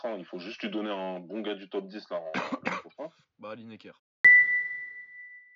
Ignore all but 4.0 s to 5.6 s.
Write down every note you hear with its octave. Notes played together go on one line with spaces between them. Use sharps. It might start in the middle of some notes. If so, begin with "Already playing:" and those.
B6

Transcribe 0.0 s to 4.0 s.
hein. Il faut juste lui donner un bon gars du top 10 là en, en prochain. Bah, Lineker.